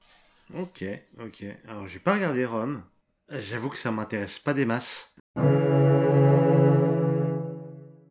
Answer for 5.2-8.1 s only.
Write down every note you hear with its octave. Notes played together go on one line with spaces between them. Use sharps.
C#3 E3